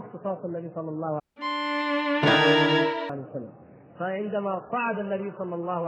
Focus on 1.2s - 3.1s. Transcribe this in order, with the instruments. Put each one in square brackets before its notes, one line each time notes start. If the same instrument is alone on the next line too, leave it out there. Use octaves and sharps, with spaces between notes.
[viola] D4 [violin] C6
[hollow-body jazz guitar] D3 D#3 [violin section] E4 A#4 [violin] G#6 F7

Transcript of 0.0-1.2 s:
اختصاص النبي صلى الله